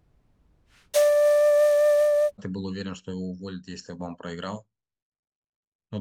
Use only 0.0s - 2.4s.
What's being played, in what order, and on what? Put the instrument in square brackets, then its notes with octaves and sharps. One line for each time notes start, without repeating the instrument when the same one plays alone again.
[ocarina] D5